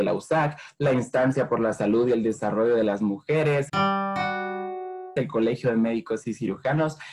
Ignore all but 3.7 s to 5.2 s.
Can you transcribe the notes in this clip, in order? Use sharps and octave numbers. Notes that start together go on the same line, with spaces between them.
G3
F#4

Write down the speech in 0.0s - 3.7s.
la USAC, la Instancia por la Salud y el Desarrollo de las Mujeres,